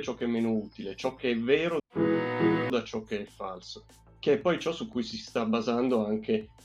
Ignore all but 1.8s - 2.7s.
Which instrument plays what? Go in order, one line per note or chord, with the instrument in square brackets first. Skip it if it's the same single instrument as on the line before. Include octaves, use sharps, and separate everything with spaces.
[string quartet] A#2 F#3 B3 D#4 [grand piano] E3 G#3
[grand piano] E3 G#3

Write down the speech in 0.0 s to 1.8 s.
e ciò che è meno utile, ciò che è vero